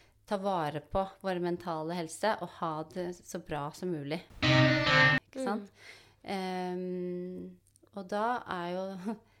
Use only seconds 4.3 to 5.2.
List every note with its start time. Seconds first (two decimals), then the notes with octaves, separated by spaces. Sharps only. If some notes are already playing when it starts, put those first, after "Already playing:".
4.43 C3 D#4
4.66 D4
4.87 D3 C4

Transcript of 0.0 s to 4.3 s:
ta vare på vår mentale helse og ha det så bra som mulig.